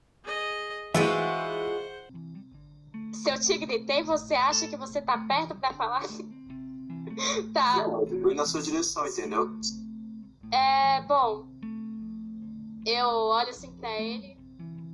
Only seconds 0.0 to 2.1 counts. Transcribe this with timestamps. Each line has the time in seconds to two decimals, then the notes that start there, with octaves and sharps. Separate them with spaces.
0.24 G#4 D#5
0.94 E3 G#3 F4 F#4 G#4 C5 E5 F#5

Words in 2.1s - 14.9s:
Se eu te gritei, você acha que você tá perto pra falar? tá. Não, eu fui na sua direção, entendeu? É, bom. Eu olho assim pra ele.